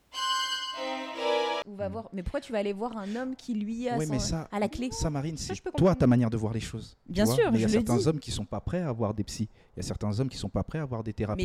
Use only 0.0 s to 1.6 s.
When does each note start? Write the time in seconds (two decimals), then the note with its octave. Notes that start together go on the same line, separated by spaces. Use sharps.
0.13 C6 F#6 G6
0.75 C4 D#4 E5
1.15 E4 A#4 B4 D5 G#5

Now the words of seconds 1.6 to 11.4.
Ou va Mm. voir... Mais pourquoi tu vas aller voir un homme qui, lui, a son- mais ça, à la clé? ça, Marine, c'est toi, ta manière de voir les choses. Bien sûr, mais il y a certains dis. hommes qui sont pas prêts à avoir des psys. Il y a certains hommes qui sont pas prêts à avoir des Mais thérapeutes.